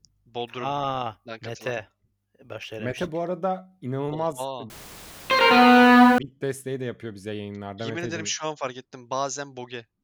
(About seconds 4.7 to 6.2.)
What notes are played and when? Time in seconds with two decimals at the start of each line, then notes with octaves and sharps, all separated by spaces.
5.31 C5
5.41 A#4
5.51 B3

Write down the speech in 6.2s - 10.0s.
bit desteği de yapıyor bize yayınlarda. Yemin Meteciğim, ederim şu an fark ettim. Bazen Boge.